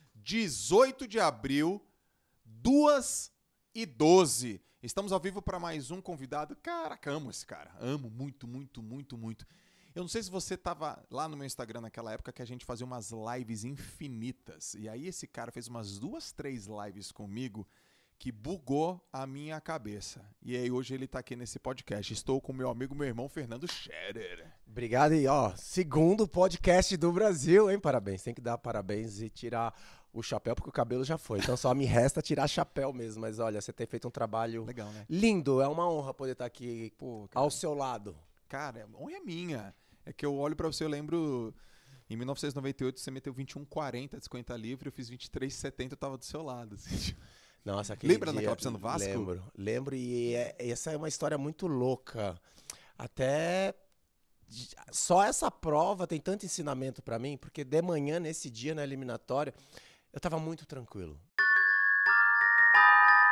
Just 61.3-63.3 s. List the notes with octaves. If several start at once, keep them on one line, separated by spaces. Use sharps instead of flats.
C#6 F#6 A6
G#6
A#5 D6 F6 A6
A#6
A#6
G#5 B5 D#6 G6 A6
A6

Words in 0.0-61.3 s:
18 de abril, 2 e 12. Estamos ao vivo para mais um convidado. Caraca, amo esse cara, amo muito, muito, muito, muito. Eu não sei se você tava lá no meu Instagram naquela época que a gente fazia umas lives infinitas. E aí esse cara fez umas duas, três lives comigo que bugou a minha cabeça. E aí hoje ele tá aqui nesse podcast. Estou com meu amigo, meu irmão Fernando Scherer. Obrigado e ó, segundo podcast do Brasil, hein? Parabéns. Tem que dar parabéns e tirar o chapéu porque o cabelo já foi. Então só me resta tirar chapéu mesmo, mas olha, você tem feito um trabalho Legal, né? lindo, é uma honra poder estar aqui Pô, ao seu lado. Cara, honra é minha. É que eu olho pra você, eu lembro em 1998 você meteu 21,40 de 50 livre, eu fiz 23,70, eu tava do seu lado. assim, tipo. Nossa, aquele Lembra dia, naquela piscina do Vasco? Lembro, lembro e é- essa é uma história muito louca. Até só essa prova tem tanto ensinamento pra mim, porque de manhã nesse dia na eliminatória eu tava muito tranquilo.